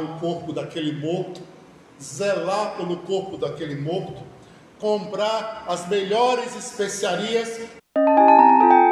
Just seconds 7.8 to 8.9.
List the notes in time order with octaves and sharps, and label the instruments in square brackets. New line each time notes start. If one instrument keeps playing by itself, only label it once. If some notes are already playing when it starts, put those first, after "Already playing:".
[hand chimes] C#4 D#5
A5
E4 G#5
G4
A5
C4 A#5
A5
A4 G#5
F4
G5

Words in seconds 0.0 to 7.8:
o corpo daquele morto, zelar pelo corpo daquele morto, comprar as melhores especiarias